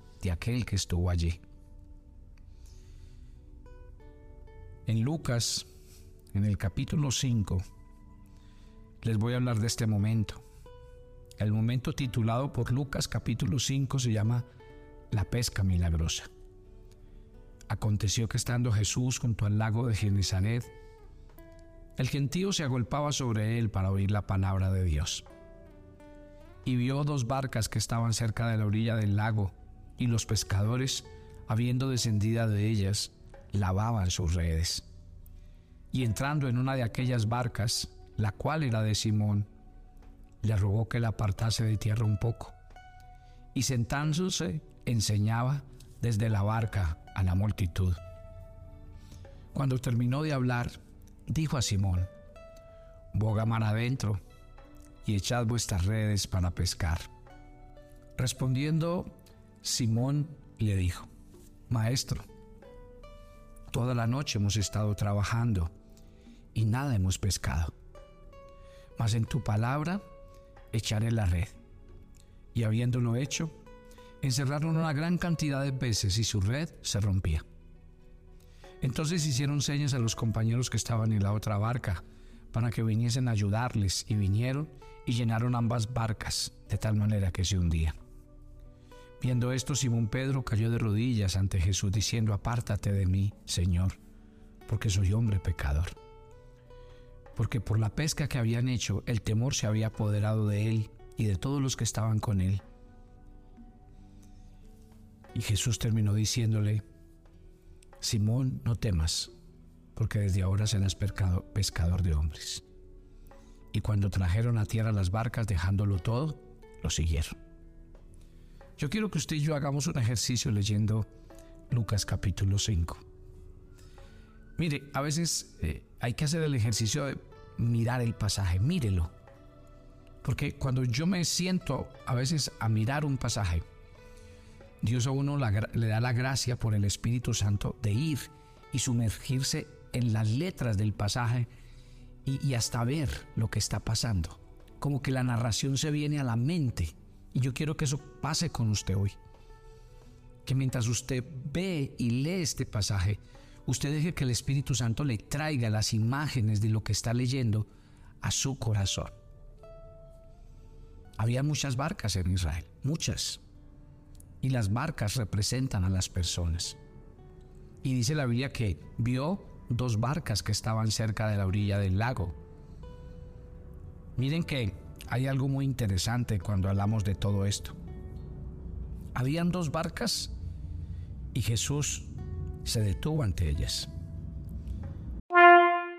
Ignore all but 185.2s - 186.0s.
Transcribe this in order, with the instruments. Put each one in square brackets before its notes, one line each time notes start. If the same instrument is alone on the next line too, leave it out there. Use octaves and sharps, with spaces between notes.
[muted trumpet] F4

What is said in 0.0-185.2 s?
de aquel que estuvo allí. En Lucas, en el capítulo 5, les voy a hablar de este momento. El momento titulado por Lucas capítulo 5 se llama La pesca milagrosa. Aconteció que estando Jesús junto al lago de Genesaret, el gentío se agolpaba sobre él para oír la palabra de Dios. Y vio dos barcas que estaban cerca de la orilla del lago, y los pescadores, habiendo descendido de ellas, lavaban sus redes. Y entrando en una de aquellas barcas, la cual era de Simón, le rogó que la apartase de tierra un poco, y sentándose enseñaba desde la barca a la multitud. Cuando terminó de hablar, dijo a Simón, boga mar adentro y echad vuestras redes para pescar. Respondiendo, Simón le dijo, Maestro, toda la noche hemos estado trabajando y nada hemos pescado, mas en tu palabra echaré la red. Y habiéndolo hecho, encerraron una gran cantidad de peces y su red se rompía. Entonces hicieron señas a los compañeros que estaban en la otra barca para que viniesen a ayudarles y vinieron y llenaron ambas barcas de tal manera que se hundían. Viendo esto, Simón Pedro cayó de rodillas ante Jesús diciendo, apártate de mí, Señor, porque soy hombre pecador porque por la pesca que habían hecho el temor se había apoderado de él y de todos los que estaban con él. Y Jesús terminó diciéndole, Simón, no temas, porque desde ahora serás pescador de hombres. Y cuando trajeron a tierra las barcas, dejándolo todo, lo siguieron. Yo quiero que usted y yo hagamos un ejercicio leyendo Lucas capítulo 5. Mire, a veces eh, hay que hacer el ejercicio de mirar el pasaje, mírelo. Porque cuando yo me siento a veces a mirar un pasaje, Dios a uno le da la gracia por el Espíritu Santo de ir y sumergirse en las letras del pasaje y, hasta ver lo que está pasando. Como que la narración se viene a la mente. Y yo quiero que eso pase con usted hoy. Que mientras usted ve y lee este pasaje, usted deje que el Espíritu Santo le traiga las imágenes de lo que está leyendo a su corazón. Había muchas barcas en Israel, muchas. Y las barcas representan a las personas. Y dice la Biblia que vio dos barcas que estaban cerca de la orilla del lago. Miren que hay algo muy interesante cuando hablamos de todo esto. Habían dos barcas y Jesús se detuvo ante ellas.